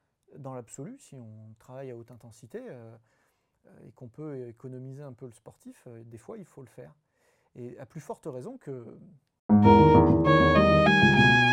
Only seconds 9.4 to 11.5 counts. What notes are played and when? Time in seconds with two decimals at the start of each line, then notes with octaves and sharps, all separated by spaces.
9.49 G#2
9.64 E2 A#4
9.79 D#3
9.94 E2
10.10 E2
10.26 D#3 C#5
10.40 E2
10.56 G3 D#5
10.70 D#3
10.86 G3 G#5
11.02 C#2
11.17 B2 G#5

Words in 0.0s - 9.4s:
dans l'absolu, si on travaille à haute intensité et qu'on peut économiser un peu le sportif, des fois il faut le faire. Et à plus forte raison que